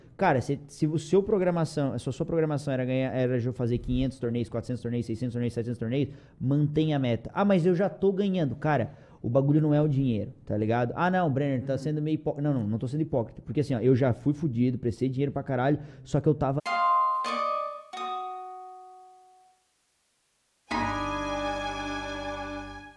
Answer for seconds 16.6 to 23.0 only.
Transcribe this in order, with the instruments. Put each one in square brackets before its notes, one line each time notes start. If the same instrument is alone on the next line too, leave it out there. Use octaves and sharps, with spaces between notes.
[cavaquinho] G4 D#5 F5 C6
D5 D#5 C#6 D6
F#4 D#6
[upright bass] G1 D2 [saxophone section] G3 D4 [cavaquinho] D#4 B5 [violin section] G#5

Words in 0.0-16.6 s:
Cara, se, se o seu programação, se a sua programação era, ganhar, era fazer 500 torneios, 400 torneios, 600 torneios, 700 torneios, mantenha a meta. Ah, mas eu já tô ganhando. Cara, o bagulho não é o dinheiro, tá ligado? Ah, não, Brenner, tá sendo meio hipócrita. Não, não, não tô sendo hipócrita. Porque assim, ó, eu já fui fudido, prestei dinheiro pra caralho, só que eu tava